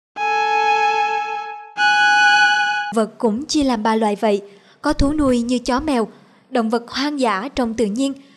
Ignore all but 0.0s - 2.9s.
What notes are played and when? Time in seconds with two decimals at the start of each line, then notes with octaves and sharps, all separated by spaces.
0.17 A4 G#5
1.78 G#5 F#6